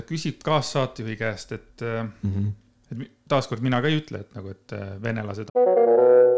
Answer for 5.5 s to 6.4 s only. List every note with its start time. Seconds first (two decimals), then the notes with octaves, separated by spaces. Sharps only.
5.56 B3
5.66 F#3
5.76 A#3
5.87 A#2
5.97 B2